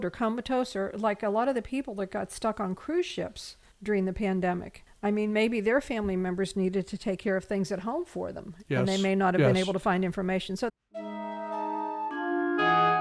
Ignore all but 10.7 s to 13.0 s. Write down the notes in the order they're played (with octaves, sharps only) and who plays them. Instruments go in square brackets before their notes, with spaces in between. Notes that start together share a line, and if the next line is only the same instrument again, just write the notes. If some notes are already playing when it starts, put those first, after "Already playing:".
[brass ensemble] G#3 D#4 [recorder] E5
[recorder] A5
[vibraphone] D4 [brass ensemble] F4 [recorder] G#6
[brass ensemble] E3 F#5 [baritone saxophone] G#4 [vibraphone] D#5